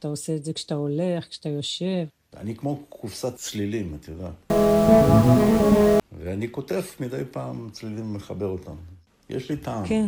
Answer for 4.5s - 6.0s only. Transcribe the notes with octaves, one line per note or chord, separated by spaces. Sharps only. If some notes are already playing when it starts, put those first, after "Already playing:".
Already playing: E3 G#3
A3
C#3
G#2
A2
B2
E3 G#3
F#3
E3 A3
G#3 C#4
G#3 A3
F#3
E3